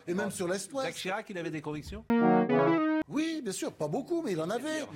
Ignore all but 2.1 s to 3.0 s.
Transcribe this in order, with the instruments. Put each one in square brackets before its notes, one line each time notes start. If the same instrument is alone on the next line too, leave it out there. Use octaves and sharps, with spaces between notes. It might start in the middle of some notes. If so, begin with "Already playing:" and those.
Already playing: [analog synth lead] A#3
[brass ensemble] D#3 F#3
[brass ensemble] C#3 E3 [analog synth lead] B3
[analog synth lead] C#4
E4
D#4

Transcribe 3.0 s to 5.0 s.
Oui, bien sûr. Pas beaucoup, mais il en avait.